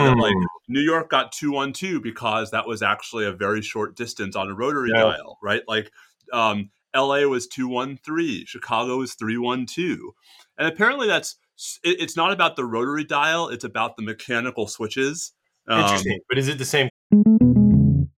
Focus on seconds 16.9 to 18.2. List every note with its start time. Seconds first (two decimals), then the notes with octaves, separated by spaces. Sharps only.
17.12 G#3
17.26 A3
17.40 E2 B2 B3
17.56 G#3
17.71 E2 C#3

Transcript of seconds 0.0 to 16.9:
that like Mm. New York got 212 because that was actually a very short distance on a rotary Yeah. dial, right? Like um, LA was 213, Chicago was 312. And apparently that's it, it's not about the rotary dial, it's about the mechanical switches. Um, Interesting. but is it the same